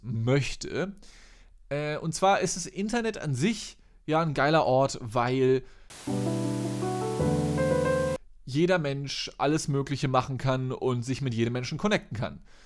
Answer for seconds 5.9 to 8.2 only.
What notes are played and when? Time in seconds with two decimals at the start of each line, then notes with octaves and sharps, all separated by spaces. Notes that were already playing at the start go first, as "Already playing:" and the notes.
6.07 B2 G3 B3 D4
6.26 E4
6.44 D4
6.64 E4
6.82 F#4
7.01 A4
7.20 E2 D3 A3 B4
7.58 C5
7.71 B4
7.85 C5